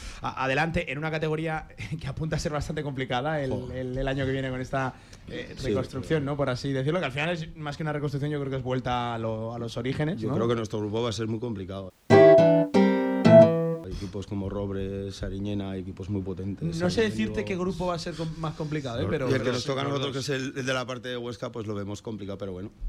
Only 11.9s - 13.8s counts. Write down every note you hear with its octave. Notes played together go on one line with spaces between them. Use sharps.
D#3 E4 G4 A#4 C#5
E3 D4
G3 C4 G4 A#4
A#2 E3 A3 E5
E3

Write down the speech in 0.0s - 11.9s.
a- adelante en una categoría que apunta a ser bastante complicada el, Joder. el- el año que viene con esta eh, Sí, reconstrucción, ¿no? por así decirlo, que al final es más que una reconstrucción, yo creo que es vuelta a, lo- a los orígenes. Yo ¿no? creo que nuestro grupo va a ser muy complicado.